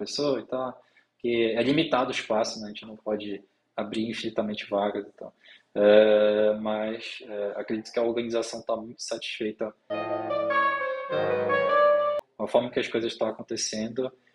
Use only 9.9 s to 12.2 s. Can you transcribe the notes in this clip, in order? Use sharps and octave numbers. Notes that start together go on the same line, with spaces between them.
A2 F3 D#5
D#5
D5
C#5
C5
G#2 D#3 F#3 C5
B4
C#5
D5
D5